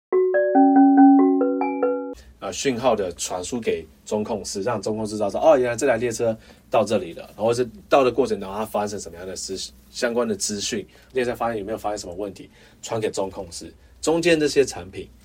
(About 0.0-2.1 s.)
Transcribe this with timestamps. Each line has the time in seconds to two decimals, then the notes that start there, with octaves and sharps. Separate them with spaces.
0.13 F#4
0.34 D5
0.55 C#4
0.76 C#4
0.98 C#4
1.19 F#4
1.41 B4
1.61 G#5
1.83 B4